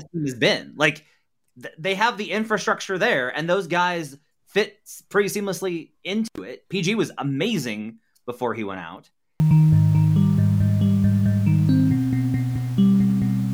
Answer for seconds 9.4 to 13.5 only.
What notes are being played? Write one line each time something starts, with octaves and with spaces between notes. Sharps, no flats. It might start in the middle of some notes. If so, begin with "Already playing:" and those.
Already playing: D#3
D#3
G#2
D#3
G3
G#2
G#2
G3
G#2
G#2
D#3
C4
B2
B2
B2
B2
G3
B2
B2